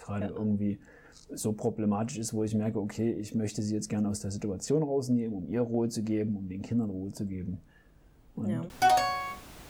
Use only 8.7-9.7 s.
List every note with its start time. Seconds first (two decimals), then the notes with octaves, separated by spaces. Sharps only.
8.82 F#4
8.90 D#4
8.97 C#5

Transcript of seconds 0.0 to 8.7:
gerade Ja. irgendwie so problematisch ist, wo ich merke, okay, ich möchte sie jetzt gerne aus der Situation rausnehmen, um ihr Ruhe zu geben, um den Kindern Ruhe zu geben. Und, Ja.